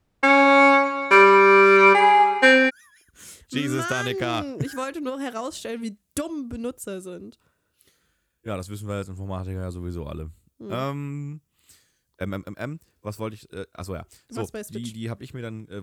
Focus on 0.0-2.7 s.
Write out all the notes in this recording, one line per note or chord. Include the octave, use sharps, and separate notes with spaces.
C#4
G3
G#4
C4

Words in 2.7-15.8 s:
Jesus, Mann, Danica. Ich wollte nur herausstellen, wie dumm Benutzer sind. Ja, das wissen wir als Informatiker ja sowieso alle. Hm. Ähm, MMM, was wollte ich, äh, achso ja, so, die, die habe ich mir dann, äh,